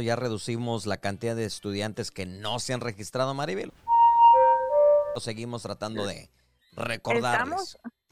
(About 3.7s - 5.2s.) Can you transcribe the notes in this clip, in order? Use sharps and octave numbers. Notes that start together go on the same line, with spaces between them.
A#5
C5
D5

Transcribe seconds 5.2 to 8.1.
¿O seguimos tratando de recordarles?